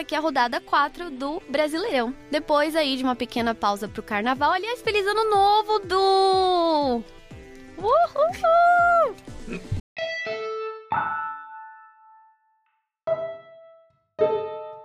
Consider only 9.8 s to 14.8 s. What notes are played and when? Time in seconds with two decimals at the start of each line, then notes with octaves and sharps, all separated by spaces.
9.98 E5
10.26 A4
10.92 A5 E6 F#6
13.07 E5
14.19 A4 D#5